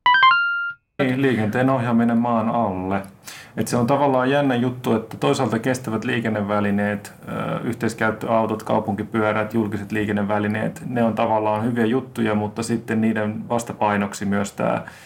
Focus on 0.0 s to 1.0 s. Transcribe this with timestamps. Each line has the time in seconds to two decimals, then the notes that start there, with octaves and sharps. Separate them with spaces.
0.06 B5
0.14 G6
0.23 C6
0.31 F6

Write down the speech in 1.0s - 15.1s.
Niin, liikenteen ohjaaminen maan alle. Et se on tavallaan jännä juttu, että toisaalta kestävät liikennevälineet, yhteiskäyttöautot, kaupunkipyörät, julkiset liikennevälineet, ne on tavallaan hyviä juttuja, mutta sitten niiden vastapainoksi myös tämä